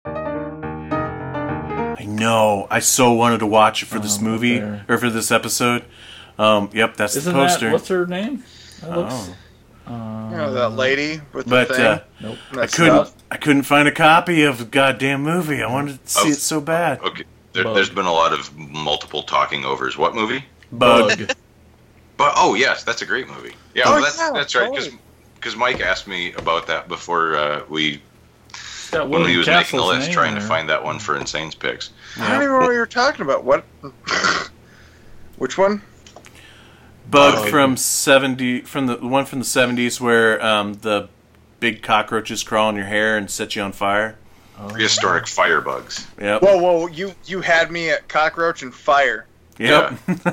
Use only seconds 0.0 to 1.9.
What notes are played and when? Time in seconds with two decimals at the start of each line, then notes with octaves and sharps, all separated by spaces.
0.05 D#2 D5
0.15 D#5
0.25 D4 D5
0.34 D#3
0.63 D#2
0.91 F1 D#4 D#5
1.20 F1
1.34 D4 D5
1.49 D#2
1.70 G#4
1.77 A#3 A#4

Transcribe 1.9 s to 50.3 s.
I know. I so wanted to watch it for this Um, movie there. or for this episode. Um, yep, that's Isn't the poster. that what's her name? That looks. Oh. You know, that lady with the But thing. uh, Nope. I couldn't. not- I couldn't find a copy of the goddamn movie. I wanted to see Oh. it so bad. Okay, There, there's been a lot of multiple talking overs. What movie? Bug. But oh yes, that's a great movie. Yeah, Oh, well, that's yeah, that's right. totally. Because Mike asked me about that before uh, we It's when he William was making the list, name trying to find that one for Insane's picks. I don't even know what you're talking about. What? Which one? Bug Bug. from seventy from the one from the seventies where um, the big cockroaches crawl in your hair and set you on fire. Prehistoric firebugs. Yep. Whoa, whoa! You you had me at cockroach and fire. Yep.